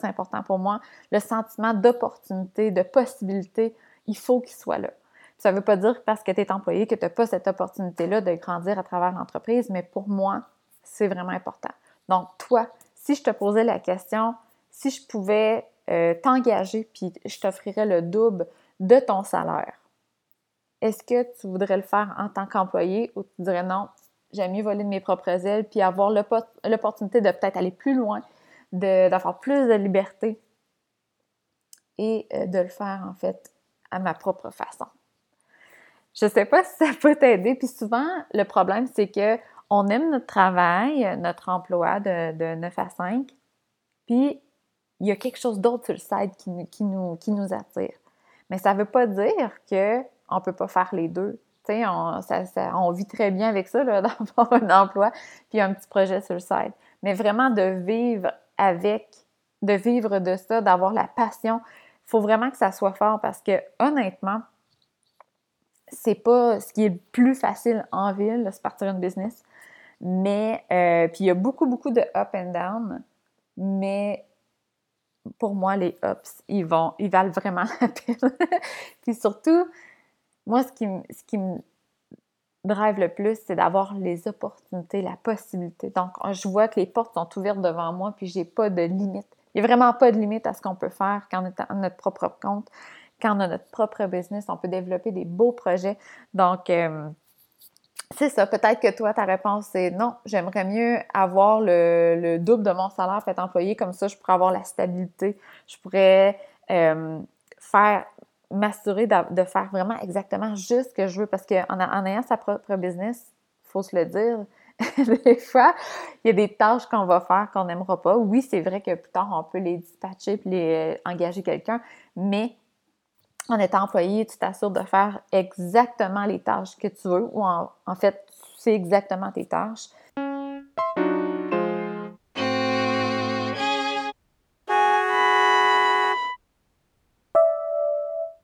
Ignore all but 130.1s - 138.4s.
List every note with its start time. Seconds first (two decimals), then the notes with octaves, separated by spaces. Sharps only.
130.17 C#4
130.78 E5 C6
130.96 F#3 D4 D#4 F4 F#4
131.52 F3 G#3 F4 C5 C6 E7
132.35 A2 C4 F#4
133.56 C#4 G#4 G#5
134.69 F#4 G#4 G#5
135.11 B5
137.35 D5 E5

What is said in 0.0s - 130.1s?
important pour moi. Le sentiment d'opportunité, de possibilité, il faut qu'il soit là. Ça ne veut pas dire parce que tu es employé que tu n'as pas cette opportunité-là de grandir à travers l'entreprise, mais pour moi, c'est vraiment important. Donc, toi, si je te posais la question, si je pouvais euh, t'engager puis je t'offrirais le double de ton salaire, est-ce que tu voudrais le faire en tant qu'employé ou tu dirais non, j'aime mieux voler de mes propres ailes puis avoir l'opportunité de peut-être aller plus loin, d'avoir plus de liberté et euh, de le faire en fait à ma propre façon? Je sais pas si ça peut t'aider. Puis souvent, le problème, c'est que on aime notre travail, notre emploi de, 9 à 5, puis il y a quelque chose d'autre sur le site qui, nous, attire. Mais ça ne veut pas dire qu'on ne peut pas faire les deux. On, on vit très bien avec ça, d'avoir un emploi puis un petit projet sur le site. Mais vraiment de vivre avec, de vivre de ça, d'avoir la passion. Il faut vraiment que ça soit fort parce que honnêtement, c'est pas ce qui est plus facile en ville, c'est partir une business. Mais, euh, puis il y a beaucoup, beaucoup de up and down, mais pour moi, les ups, ils vont, ils valent vraiment la peine. puis surtout, moi, ce qui, ce qui me drive le plus, c'est d'avoir les opportunités, la possibilité. Donc, je vois que les portes sont ouvertes devant moi, puis j'ai pas de limite. Il n'y a vraiment pas de limite à ce qu'on peut faire quand on est à notre propre compte quand on a notre propre business, on peut développer des beaux projets. Donc, euh, c'est ça, peut-être que toi, ta réponse, c'est non, j'aimerais mieux avoir le, double de mon salaire pour être employé, comme ça, je pourrais avoir la stabilité, je pourrais euh, faire m'assurer de, faire vraiment exactement juste ce que je veux, parce qu'en en ayant sa propre business, il faut se le dire, des fois, il y a des tâches qu'on va faire qu'on n'aimera pas. Oui, c'est vrai que plus tard, on peut les dispatcher puis les engager quelqu'un, mais en étant employé, tu t'assures de faire exactement les tâches que tu veux ou en, fait, tu sais exactement tes tâches.